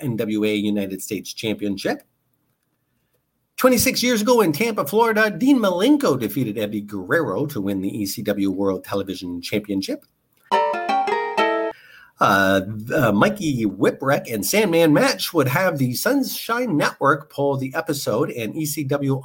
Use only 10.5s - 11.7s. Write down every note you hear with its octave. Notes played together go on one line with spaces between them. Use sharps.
A4 D5 A#5 B5
F4
C#4 G5
G#4 A#4
E4 A4 D#5 A5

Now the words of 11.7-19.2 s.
Uh, Mikey Whipwreck and Sandman match would have the Sunshine Network pull the episode and ECW